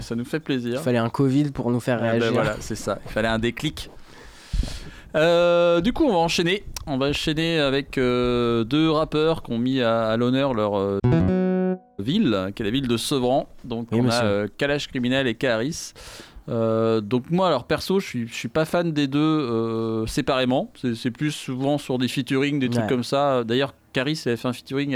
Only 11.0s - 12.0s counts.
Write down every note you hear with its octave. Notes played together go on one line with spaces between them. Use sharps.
B2
E3
F#2
F#3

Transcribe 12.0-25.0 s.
ville, qui est la ville de Sevran. Donc, Oui, on monsieur. a Kalash Criminel et. Euh, donc moi alors perso je suis, je suis pas fan des deux séparément c'est plus souvent sur des featuring des trucs comme ça d'ailleurs Caris avait fait un featuring